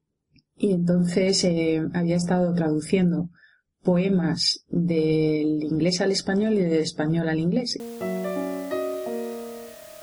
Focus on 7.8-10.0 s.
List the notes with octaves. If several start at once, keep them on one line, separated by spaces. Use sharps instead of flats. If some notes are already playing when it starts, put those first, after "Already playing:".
Already playing: A#3
F#3 E5
D5
C#4
F#4 D#5
A#3